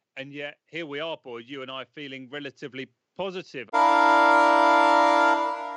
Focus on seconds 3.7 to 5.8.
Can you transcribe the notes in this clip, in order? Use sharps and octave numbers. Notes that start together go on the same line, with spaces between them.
D4 E4 A#4 F5